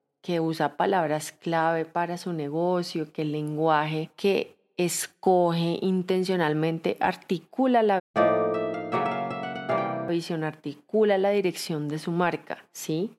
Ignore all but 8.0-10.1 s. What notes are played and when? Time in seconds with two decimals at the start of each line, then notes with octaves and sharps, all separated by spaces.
8.16 A2 F3 A#3 D#4 D5
8.54 E5
8.74 F5
8.92 C#3 F#3 A#3 E5
9.05 E5
9.11 F5
9.30 E5
9.43 F#5
9.55 F#5
9.69 C3 E3 G3 A#3 F5
9.78 G5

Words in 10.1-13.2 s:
visión, articula la dirección de su marca, ¿sí?